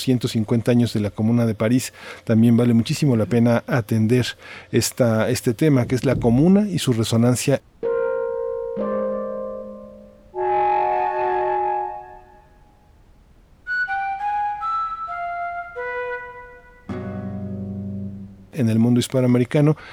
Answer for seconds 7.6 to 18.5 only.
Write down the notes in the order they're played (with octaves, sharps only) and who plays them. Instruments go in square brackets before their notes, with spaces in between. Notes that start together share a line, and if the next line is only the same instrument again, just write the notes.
[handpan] A#4 C5
G#3 C5 D5
[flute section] F#4 D#5 G#5 A5
[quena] F#6
G5
G#5
E6
F5
B4
[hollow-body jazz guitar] G2 B2 D#3 F#3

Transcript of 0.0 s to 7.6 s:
150 años de la Comuna de París, también vale muchísimo la pena atender esta, este tema, que es la comuna y su resonancia